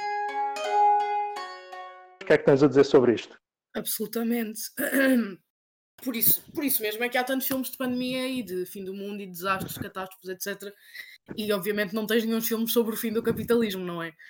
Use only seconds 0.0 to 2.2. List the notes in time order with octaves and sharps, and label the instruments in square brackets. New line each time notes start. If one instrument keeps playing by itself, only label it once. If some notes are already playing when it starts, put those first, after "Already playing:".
Already playing: [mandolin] G#4 G#5
C#4
D#5
G#4 F#5
G#4
F#4 C#5
F#4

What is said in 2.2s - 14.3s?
O que é que tens a dizer sobre isto? Absolutamente. Por isso, por isso mesmo é que há tantos filmes de pandemia e de fim do mundo e de desastres, catástrofes, etc. E obviamente não tens nenhum filme sobre o fim do capitalismo, não é?